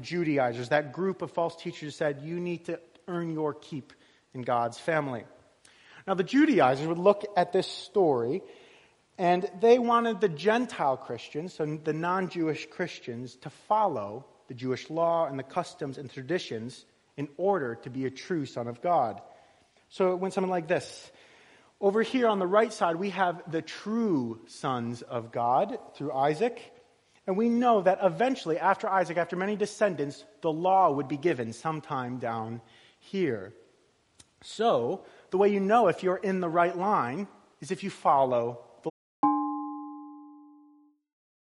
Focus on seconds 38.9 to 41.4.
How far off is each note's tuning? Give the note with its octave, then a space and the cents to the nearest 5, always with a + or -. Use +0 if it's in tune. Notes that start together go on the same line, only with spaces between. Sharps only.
D4 +10 G#5 +0 C6 +0